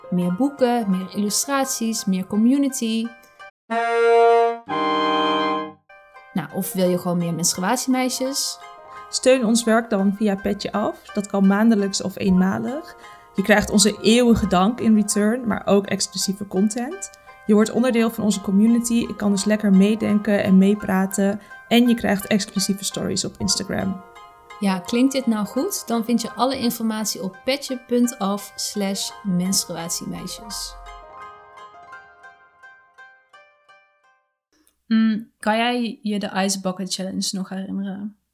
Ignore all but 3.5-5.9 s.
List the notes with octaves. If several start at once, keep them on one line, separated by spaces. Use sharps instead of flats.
A#3
G2 D#3 G5 G#5 C6